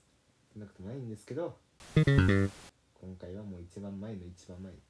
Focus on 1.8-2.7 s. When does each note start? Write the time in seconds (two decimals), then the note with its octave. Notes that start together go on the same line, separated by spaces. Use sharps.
1.96 D#3
2.07 C#3
2.18 F#2
2.28 G2